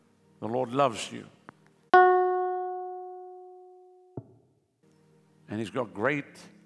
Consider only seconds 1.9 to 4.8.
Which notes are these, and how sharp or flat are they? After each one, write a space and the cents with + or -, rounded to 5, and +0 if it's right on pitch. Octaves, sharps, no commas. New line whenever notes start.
F#4 -20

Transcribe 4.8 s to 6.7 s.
And He's got great